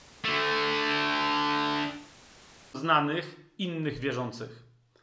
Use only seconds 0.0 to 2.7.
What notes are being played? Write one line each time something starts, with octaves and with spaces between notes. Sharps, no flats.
D3 A3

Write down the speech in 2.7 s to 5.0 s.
znanych, innych wierzących.